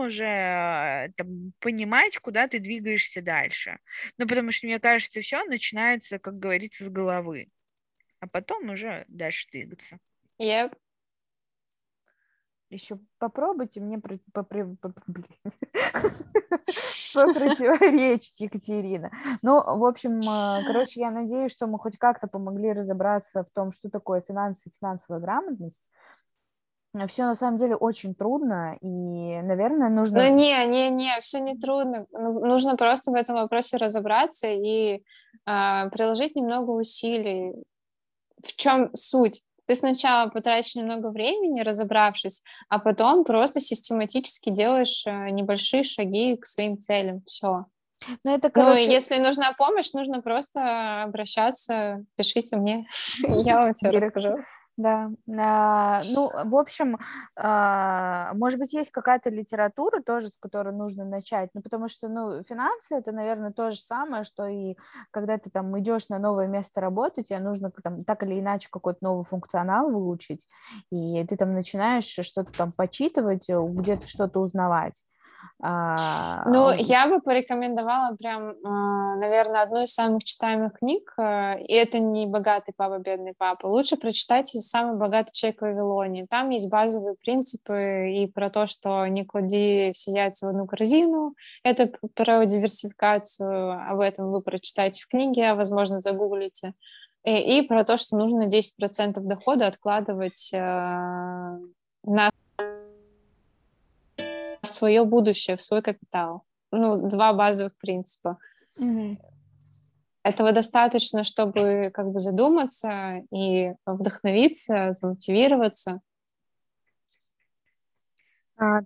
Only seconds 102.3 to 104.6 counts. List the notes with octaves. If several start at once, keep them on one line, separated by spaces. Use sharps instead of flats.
G#3
E4 D5 A5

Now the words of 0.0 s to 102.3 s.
уже а, там, понимать, куда ты двигаешься дальше. Ну, потому что, мне кажется, все начинается, как говорится, с головы, а потом уже дальше двигаться. Yep. Еще попробуйте мне про... противоречить, Екатерина. Ну, в общем, а, короче, я надеюсь, что мы хоть как-то помогли разобраться в том, что такое финансы и финансовая грамотность. Все на самом деле очень трудно, и, наверное, нужно... Ну, не, не, не, все не трудно. Ну, нужно просто в этом вопросе разобраться и э, приложить немного усилий. В чем суть? Ты сначала потратишь немного времени, разобравшись, а потом просто систематически делаешь э, небольшие шаги к своим целям. Все. Ну, это, короче... ну, если нужна помощь, нужно просто обращаться, пишите мне, я вам все расскажу. Да, а, ну, в общем, а, может быть, есть какая-то литература тоже, с которой нужно начать, ну, потому что, ну, финансы это, наверное, то же самое, что и когда ты там идешь на новое место работы, тебе нужно там так или иначе какой-то новый функционал выучить, и ты там начинаешь что-то там почитывать, где-то что-то узнавать. А, ну, я бы порекомендовала прям, а, наверное, одну из самых читаемых книг, э, и это не «Богатый папа, бедный папа». Лучше прочитайте «Самый богатый человек в Вавилоне». Там есть базовые принципы и про то, что не клади все яйца в одну корзину. Это про диверсификацию, об этом вы прочитаете в книге, а, возможно, загуглите. И, и про то, что нужно 10% дохода откладывать э, на